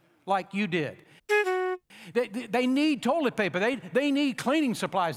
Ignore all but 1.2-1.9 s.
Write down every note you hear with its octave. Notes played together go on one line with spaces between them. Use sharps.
G#4
F#4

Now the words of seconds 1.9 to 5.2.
They, they need toilet paper. They, they need cleaning supplies.